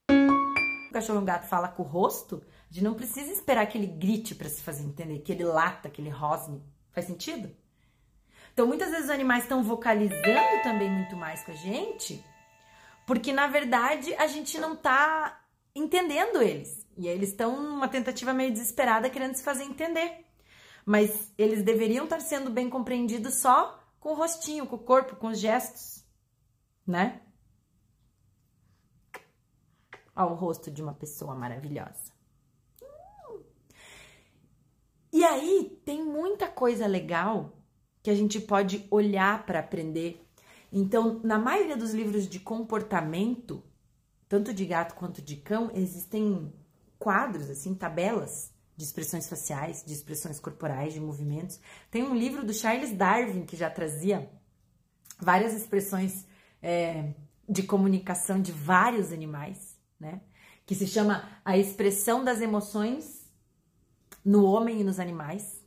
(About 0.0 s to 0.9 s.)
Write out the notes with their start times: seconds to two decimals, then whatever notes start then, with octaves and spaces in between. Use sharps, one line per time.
0.09 C#4
0.29 C#6
0.56 D7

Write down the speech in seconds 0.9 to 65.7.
cachorro e um gato fala com o rosto, a gente não precisa esperar que ele grite para se fazer entender, que ele lata, que ele rosne. Faz sentido? Então, muitas vezes os animais estão vocalizando também muito mais com a gente, porque na verdade a gente não tá entendendo eles. E aí eles estão numa tentativa meio desesperada querendo se fazer entender. Mas eles deveriam estar sendo bem compreendidos só com o rostinho, com o corpo, com os gestos, né? Ao rosto de uma pessoa maravilhosa. E aí tem muita coisa legal que a gente pode olhar para aprender. Então, na maioria dos livros de comportamento, tanto de gato quanto de cão, existem quadros, assim, tabelas de expressões faciais, de expressões corporais, de movimentos. Tem um livro do Charles Darwin que já trazia várias expressões é, de comunicação de vários animais, né? Que se chama A Expressão das Emoções no Homem e nos Animais.